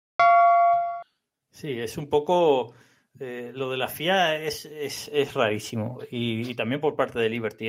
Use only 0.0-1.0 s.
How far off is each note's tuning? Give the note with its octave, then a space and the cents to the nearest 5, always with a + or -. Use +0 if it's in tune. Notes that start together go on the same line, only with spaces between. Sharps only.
F5 -15 C#6 +30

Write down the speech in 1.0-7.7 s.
Sí, es un poco. Eh, lo de la FIA es, es, es rarísimo. Y, y también por parte de Liberty.